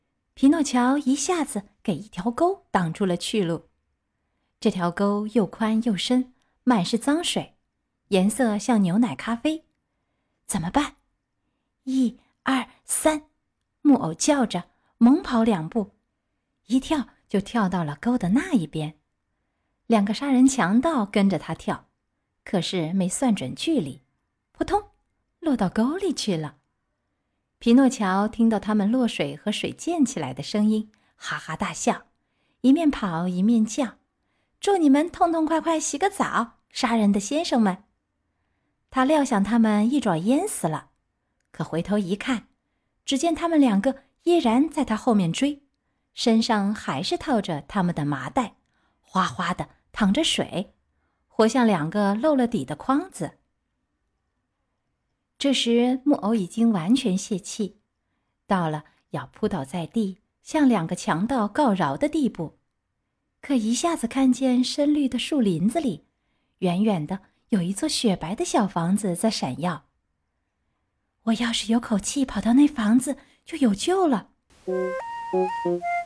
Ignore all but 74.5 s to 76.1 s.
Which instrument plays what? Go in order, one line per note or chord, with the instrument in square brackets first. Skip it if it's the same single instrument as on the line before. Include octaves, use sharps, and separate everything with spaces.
[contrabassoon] F#3 [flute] C5
[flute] A#5
[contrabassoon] F#3 [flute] G#5
[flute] A#5
[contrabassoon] F3
[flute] F5